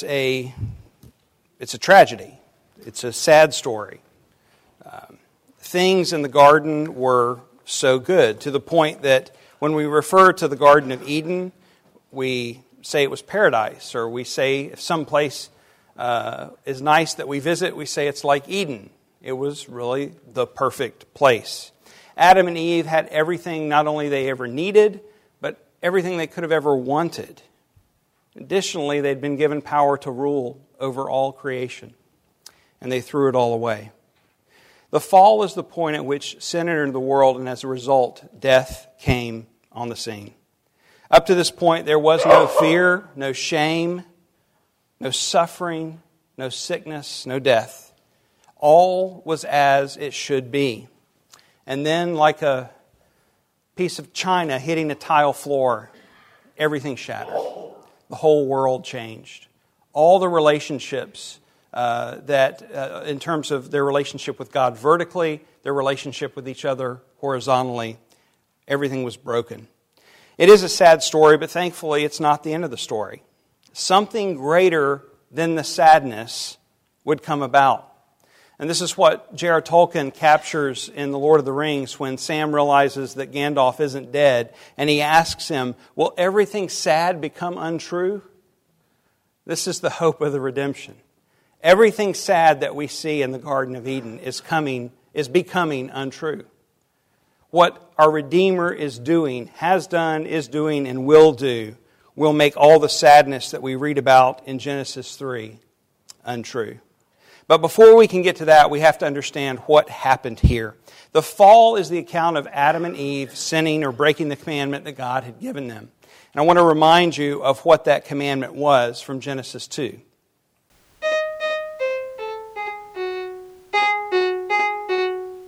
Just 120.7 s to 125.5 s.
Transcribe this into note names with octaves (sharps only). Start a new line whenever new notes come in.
D#5
D#5
C5
A4
G#4
F#4
G#4
F#4
G#4
F#4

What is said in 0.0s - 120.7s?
a it's a tragedy. It's a sad story. Um, things in the garden were so good to the point that when we refer to the Garden of Eden, we say it was paradise, or we say if some place uh, is nice that we visit, we say it's like Eden. It was really the perfect place. Adam and Eve had everything not only they ever needed, but everything they could have ever wanted. Additionally, they'd been given power to rule over all creation and they threw it all away. The fall is the point at which sin entered the world, and as a result, death came on the scene. Up to this point, there was no fear, no shame, no suffering, no sickness, no death. All was as it should be. And then, like a piece of china hitting a tile floor, everything shattered. The whole world changed. All the relationships uh, that, uh, in terms of their relationship with God vertically, their relationship with each other horizontally, everything was broken. It is a sad story, but thankfully it's not the end of the story. Something greater than the sadness would come about. And this is what J.R. Tolkien captures in The Lord of the Rings when Sam realizes that Gandalf isn't dead and he asks him, Will everything sad become untrue? This is the hope of the redemption. Everything sad that we see in the Garden of Eden is coming, is becoming untrue. What our Redeemer is doing, has done, is doing, and will do, will make all the sadness that we read about in Genesis 3 untrue. But before we can get to that, we have to understand what happened here. The fall is the account of Adam and Eve sinning or breaking the commandment that God had given them. And I want to remind you of what that commandment was from Genesis 2.